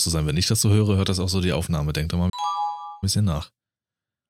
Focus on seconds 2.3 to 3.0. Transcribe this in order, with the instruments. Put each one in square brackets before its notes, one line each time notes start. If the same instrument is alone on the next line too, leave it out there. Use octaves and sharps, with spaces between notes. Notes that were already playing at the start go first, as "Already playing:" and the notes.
[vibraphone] B5
G#5
D6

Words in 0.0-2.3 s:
so sein. Wenn ich das so höre, hört das auch so die Aufnahme. Denkt doch mal ein